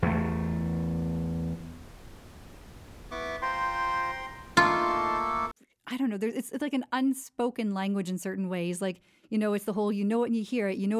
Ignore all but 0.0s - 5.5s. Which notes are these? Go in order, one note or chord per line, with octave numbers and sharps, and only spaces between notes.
E2 A3
B3 E4 C#6 D6
F4 C5 G5 A#5 C6
A3 A#3 D#4 F4 A4 A5 C6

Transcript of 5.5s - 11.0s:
I don't know. There's it's, it's like an unspoken language in certain ways. Like you know, it's the whole you know it and you hear it, you know